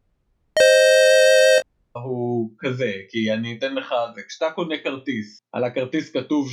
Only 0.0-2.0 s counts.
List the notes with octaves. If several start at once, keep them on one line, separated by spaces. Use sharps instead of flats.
C5 D#5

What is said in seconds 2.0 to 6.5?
הוא כזה כי אני אתן לך כשאתה קונה כרטיס על הכרטיס כתוב